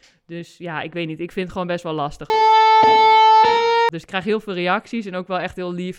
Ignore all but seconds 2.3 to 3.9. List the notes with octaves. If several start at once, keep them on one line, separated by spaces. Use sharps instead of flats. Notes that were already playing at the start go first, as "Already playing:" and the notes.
Already playing: A4
A4
A#4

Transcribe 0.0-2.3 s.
Dus ja, ik weet niet. Ik vind het gewoon best wel lastig.